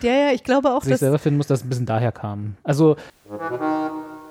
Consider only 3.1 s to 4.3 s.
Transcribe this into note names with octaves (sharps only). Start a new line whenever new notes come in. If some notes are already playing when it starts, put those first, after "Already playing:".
G#2
E3
B2
D#3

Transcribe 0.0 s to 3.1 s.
Ja, ja, ich glaube auch, sich dass selber finden muss, dass es ein bisschen daher kam. Also,